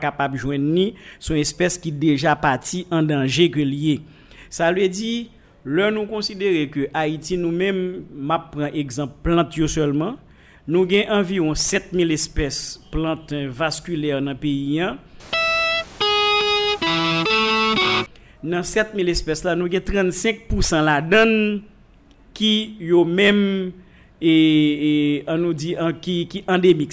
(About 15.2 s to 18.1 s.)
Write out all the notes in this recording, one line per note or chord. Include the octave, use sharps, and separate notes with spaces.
E5
G#4
G#4
E3 E4
A3 A4
A2 F#4